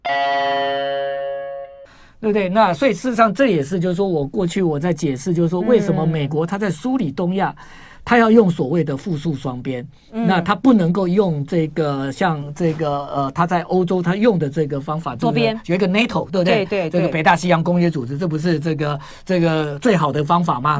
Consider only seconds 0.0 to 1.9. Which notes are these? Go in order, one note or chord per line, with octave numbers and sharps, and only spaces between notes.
C#5 F5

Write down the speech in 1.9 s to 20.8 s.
对不对？那所以事实上这也是，就是说我过去我在解释，就是说为什么美国它在梳理东亚。他要用所谓的复数双边，嗯、那他不能够用这个像这个呃，他在欧洲他用的这个方法，多边有一个 NATO，对不对？对，对，对这个北大西洋公约组织，这不是这个这个最好的方法吗？